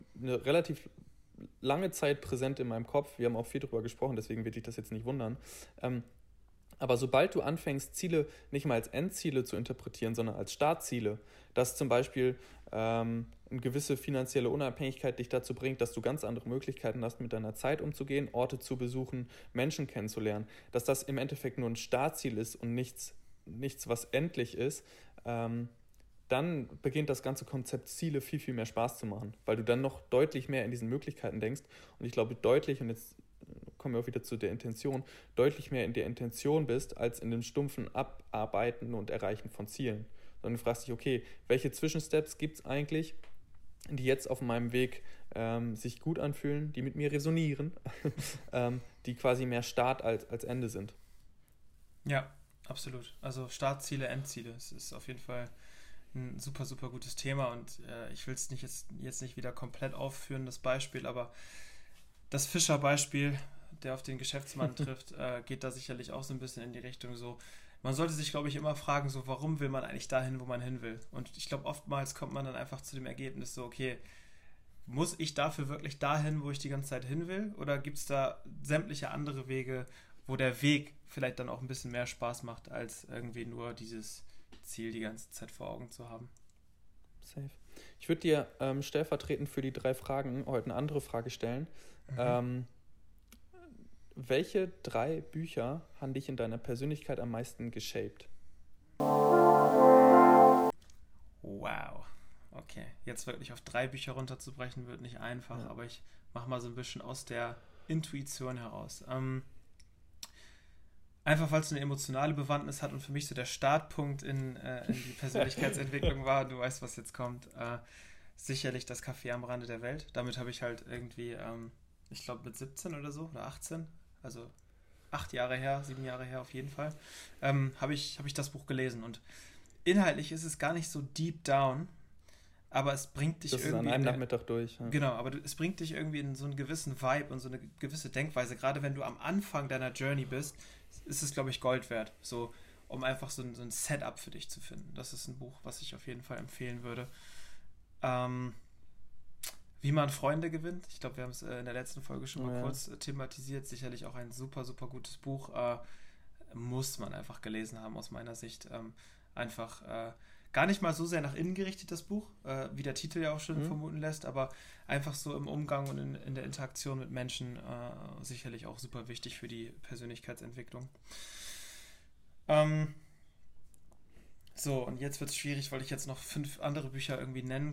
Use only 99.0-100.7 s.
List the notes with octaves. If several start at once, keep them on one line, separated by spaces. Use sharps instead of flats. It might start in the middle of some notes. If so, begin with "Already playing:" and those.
Already playing: D3 A3 C4
D4 F4
D3 A3 C4
F4 A4